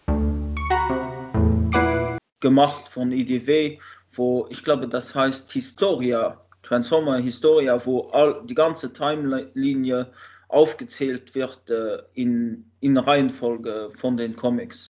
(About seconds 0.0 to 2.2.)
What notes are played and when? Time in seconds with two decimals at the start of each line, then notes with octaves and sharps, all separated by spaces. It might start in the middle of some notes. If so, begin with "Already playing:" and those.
0.08 D2
0.57 C#6
0.70 F#4 F#5 A#5 B5
0.90 C3
1.34 E2 A2
1.72 A#2 E4 B4 F#5 D6 C7